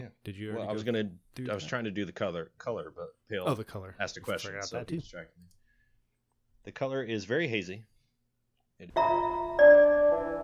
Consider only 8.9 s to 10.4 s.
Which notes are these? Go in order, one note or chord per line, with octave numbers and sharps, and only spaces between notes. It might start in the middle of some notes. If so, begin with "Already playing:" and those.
F4 E5 A#5
D4 D5
E3